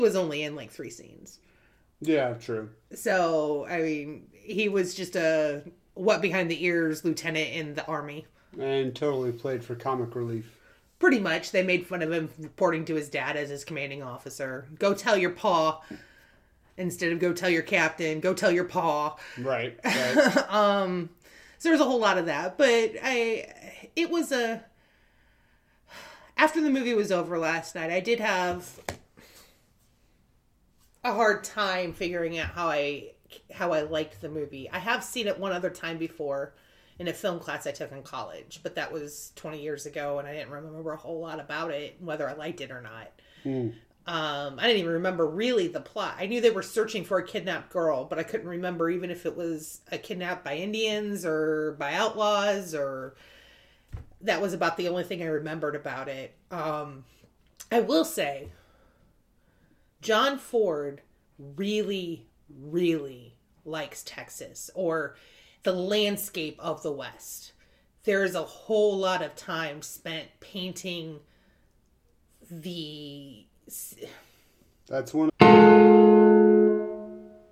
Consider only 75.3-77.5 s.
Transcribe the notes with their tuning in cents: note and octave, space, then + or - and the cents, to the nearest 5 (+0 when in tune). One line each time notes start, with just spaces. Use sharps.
G#3 +35 F4 +25 A4 +25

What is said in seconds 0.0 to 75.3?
was only in like three scenes. Yeah, true. So I mean, he was just a what behind the ears lieutenant in the army. And totally played for comic relief. Pretty much, they made fun of him reporting to his dad as his commanding officer. Go tell your paw instead of go tell your captain. Go tell your paw. Right. right. So there's a whole lot of that, but I it was a after the movie was over last night, I did have a hard time figuring out how I how I liked the movie. I have seen it one other time before in a film class I took in college, but that was 20 years ago and I didn't remember a whole lot about it, whether I liked it or not. Hmm. Um, I didn't even remember really the plot. I knew they were searching for a kidnapped girl, but I couldn't remember even if it was a kidnapped by Indians or by outlaws or that was about the only thing I remembered about it. Um, I will say, John Ford really, really likes Texas or the landscape of the West. There's a whole lot of time spent painting the That's one